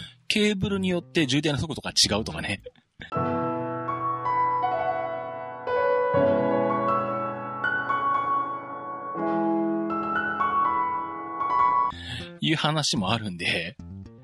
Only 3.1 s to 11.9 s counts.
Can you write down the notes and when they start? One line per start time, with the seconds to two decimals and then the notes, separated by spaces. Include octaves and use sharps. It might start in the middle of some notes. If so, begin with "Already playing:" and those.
3.12 B2 B3 E4 E6
3.88 C#6
4.25 B5
4.63 F#5
4.71 E5
4.79 F#5
5.67 B4
5.76 C#5
6.14 B2 G#3 C#4 E4 C#5
6.32 B4
6.51 C#5
6.70 C#6
6.88 E6
7.64 F#6
7.89 C#6
8.14 C#6
9.15 E3 G#3 E4
9.90 E6
10.03 E6
10.15 F#6
10.40 C#6
10.65 B5
11.40 C#6
11.50 B5
11.59 C#6